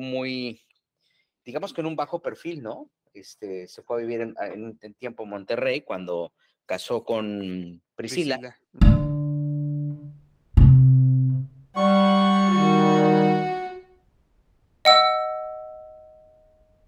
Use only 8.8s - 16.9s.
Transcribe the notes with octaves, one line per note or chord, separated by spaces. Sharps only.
D3
C3
G3 F#5 C#6
D#3 F#4
D#5 F#5 E6